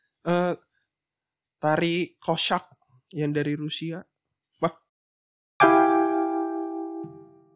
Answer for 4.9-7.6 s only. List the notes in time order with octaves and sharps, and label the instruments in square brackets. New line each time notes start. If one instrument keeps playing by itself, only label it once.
[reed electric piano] E4 G4 F5 G5 G#5 D6